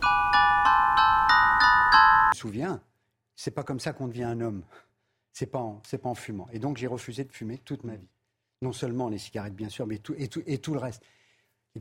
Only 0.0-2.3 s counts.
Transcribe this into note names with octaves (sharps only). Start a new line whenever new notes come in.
G#5 B5 D6 F#6 D#7
G#5 B5 D6 F#6 A6
A5 C6 E6 G6
A5 C6 E6 G6
B5 D#6 F#6 A#6
B5 D#6 F#6 A6
A5 C6 E6 G6 G#6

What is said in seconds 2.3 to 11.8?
souviens, c'est pas comme ça qu'on devient un homme. C'est pas en, c'est pas en fumant. Et donc j'ai refusé de fumer toute ma vie. Non seulement les cigarettes, bien sûr, mais tout, et, tout, et tout le reste. Les